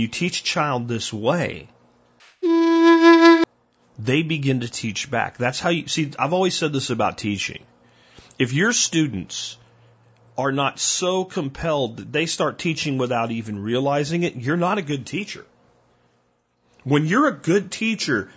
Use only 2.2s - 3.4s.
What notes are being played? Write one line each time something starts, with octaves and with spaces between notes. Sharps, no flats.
F#4
E4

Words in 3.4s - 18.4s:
they begin to teach back. That's how you see. I've always said this about teaching. If your students are not so compelled that they start teaching without even realizing it, you're not a good teacher. When you're a good teacher,